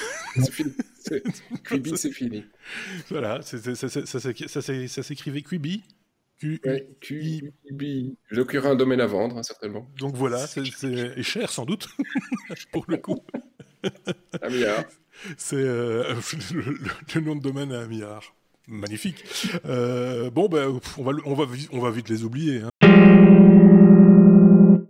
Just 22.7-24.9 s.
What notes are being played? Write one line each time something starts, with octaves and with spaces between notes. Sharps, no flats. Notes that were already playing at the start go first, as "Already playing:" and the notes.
F3 G3 G#3